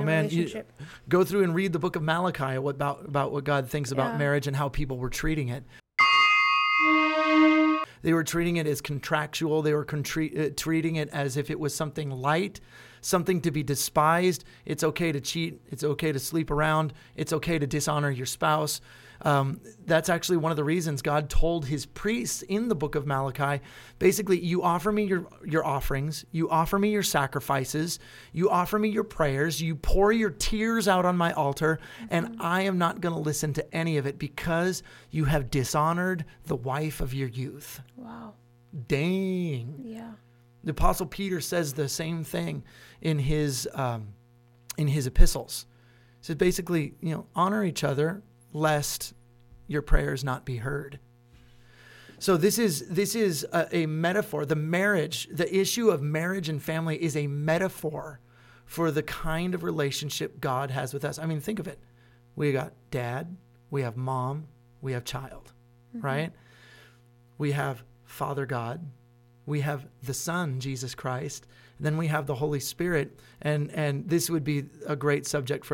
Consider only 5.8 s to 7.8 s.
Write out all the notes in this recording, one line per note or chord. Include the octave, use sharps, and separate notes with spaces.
C#6 D#6 C7
D#4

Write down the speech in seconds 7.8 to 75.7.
They were treating it as contractual. They were uh, treating it as if it was something light, something to be despised. It's okay to cheat. It's okay to sleep around. It's okay to dishonor your spouse. Um, that's actually one of the reasons God told his priests in the book of Malachi basically, you offer me your, your offerings, you offer me your sacrifices, you offer me your prayers, you pour your tears out on my altar, and I am not going to listen to any of it because you have dishonored the wife of your youth. Wow. Dang. Yeah. The apostle Peter says the same thing in his um, in his epistles. He says basically, you know, honor each other lest your prayers not be heard. So this is this is a, a metaphor. The marriage, the issue of marriage and family is a metaphor for the kind of relationship God has with us. I mean, think of it. We got dad, we have mom, we have child, mm-hmm. right? We have Father God, we have the Son, Jesus Christ, then we have the Holy Spirit, and and this would be a great subject for